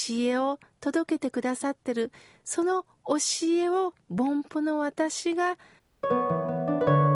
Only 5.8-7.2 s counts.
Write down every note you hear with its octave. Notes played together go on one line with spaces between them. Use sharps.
C#5
B3 B4
E3
B3
D4
B4
D3 C#5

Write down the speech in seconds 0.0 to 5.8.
えを届けてくださってる。その教えを凡夫の私が